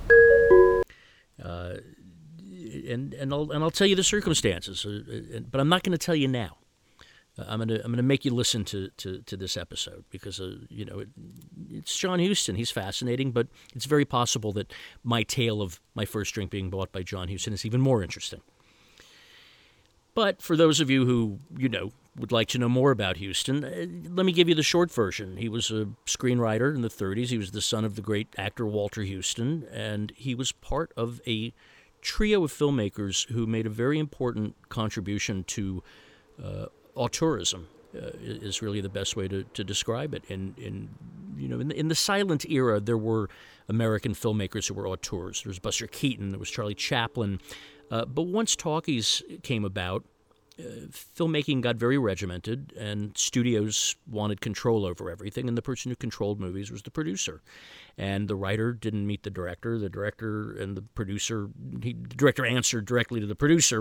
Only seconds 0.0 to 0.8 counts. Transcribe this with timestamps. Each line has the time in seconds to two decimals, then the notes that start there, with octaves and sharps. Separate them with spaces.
0.10 A#4 G#6
0.30 C#5
0.51 F#4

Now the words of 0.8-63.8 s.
Uh, and and I'll and I'll tell you the circumstances, uh, but I'm not going to tell you now. I'm gonna I'm gonna make you listen to to, to this episode because uh, you know it, it's John Huston. He's fascinating, but it's very possible that my tale of my first drink being bought by John Huston is even more interesting. But for those of you who you know would like to know more about Huston, uh, let me give you the short version. He was a screenwriter in the 30s. He was the son of the great actor Walter Huston, and he was part of a trio of filmmakers who made a very important contribution to uh, auteurism. Uh, is really the best way to, to describe it. In, in you know, in the, in the silent era, there were American filmmakers who were auteurs. There was Buster Keaton, there was Charlie Chaplin. Uh, but once talkies came about, uh, filmmaking got very regimented, and studios wanted control over everything. And the person who controlled movies was the producer, and the writer didn't meet the director. The director and the producer, he, the director answered directly to the producer.